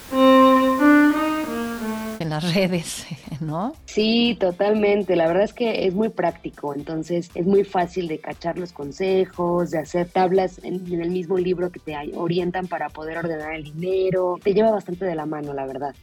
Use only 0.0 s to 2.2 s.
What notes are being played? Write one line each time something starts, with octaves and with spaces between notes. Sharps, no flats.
C4
D4
D#4
A#3
A3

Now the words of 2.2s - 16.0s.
en las redes, ¿no? Sí, totalmente. La verdad es que es muy práctico, entonces es muy fácil de cachar los consejos, de hacer tablas en, el mismo libro que te orientan para poder ordenar el dinero. Te lleva bastante de la mano, la verdad.